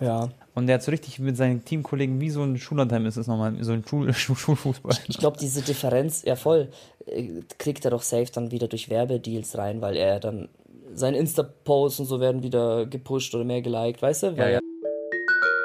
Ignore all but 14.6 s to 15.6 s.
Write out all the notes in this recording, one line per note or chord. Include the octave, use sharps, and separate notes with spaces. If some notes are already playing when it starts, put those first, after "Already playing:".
Already playing: E4
A4 D5
F4 A#6
F#6
A#4 C#5 F6